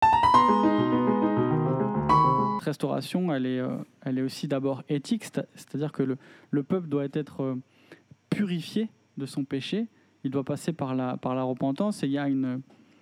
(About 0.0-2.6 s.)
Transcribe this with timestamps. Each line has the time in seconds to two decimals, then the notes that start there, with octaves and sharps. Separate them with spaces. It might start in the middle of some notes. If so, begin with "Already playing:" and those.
0.02 A5
0.13 A#5
0.23 B5
0.34 B3 A#5 C6
0.48 G#3
0.63 D#4
0.78 B2
0.92 B3
1.07 G#3
1.22 D#4
1.37 B2
1.51 D#3
1.66 C3
1.80 G#3
1.94 D2
2.09 D#3 B5 C#6
2.24 C3
2.38 G#3